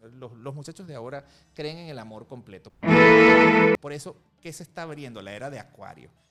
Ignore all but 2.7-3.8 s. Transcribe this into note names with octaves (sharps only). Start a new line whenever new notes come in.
E3 G#3 A#3 A4 B4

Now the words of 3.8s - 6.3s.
Por eso, ¿qué se está abriendo? La era de Acuario